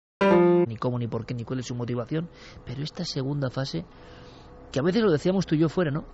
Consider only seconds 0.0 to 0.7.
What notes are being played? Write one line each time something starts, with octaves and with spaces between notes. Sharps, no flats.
G3
F3